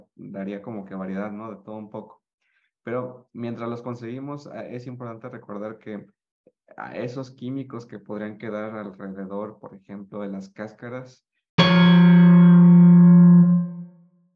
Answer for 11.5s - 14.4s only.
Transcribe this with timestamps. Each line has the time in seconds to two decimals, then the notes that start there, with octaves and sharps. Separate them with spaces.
11.59 F3 C#5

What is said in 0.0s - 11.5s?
daría como que variedad, ¿no? De todo un poco. Pero mientras los conseguimos, eh, es importante recordar que a esos químicos que podrían quedar alrededor, por ejemplo, de las cáscaras,